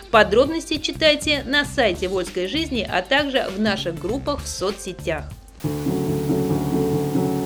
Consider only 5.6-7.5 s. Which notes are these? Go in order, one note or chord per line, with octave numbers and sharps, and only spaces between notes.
D2
C#3 F#3 A3
D2
C#3 F#3 A3
D2
C#3 F#3 A3
D2
C#3 F#3 A3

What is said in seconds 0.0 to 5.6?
Подробности читайте на сайте «Вольской жизни», а также в наших группах в соцсетях.